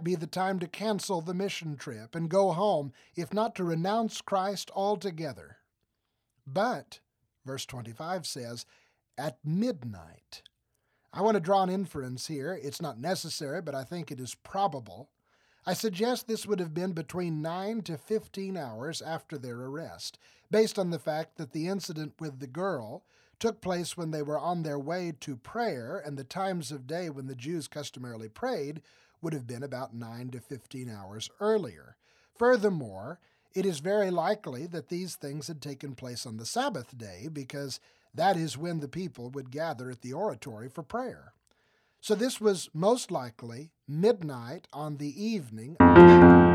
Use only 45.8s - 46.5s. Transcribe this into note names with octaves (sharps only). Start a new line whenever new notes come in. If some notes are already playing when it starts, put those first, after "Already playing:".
Already playing: F2
F3
F2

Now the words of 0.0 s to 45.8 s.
be the time to cancel the mission trip and go home, if not to renounce Christ altogether. But, verse 25 says, at midnight. I want to draw an inference here. It's not necessary, but I think it is probable. I suggest this would have been between 9 to 15 hours after their arrest, based on the fact that the incident with the girl took place when they were on their way to prayer, and the times of day when the Jews customarily prayed would have been about 9 to 15 hours earlier. Furthermore, it is very likely that these things had taken place on the Sabbath day because that is when the people would gather at the oratory for prayer. So this was most likely midnight on the evening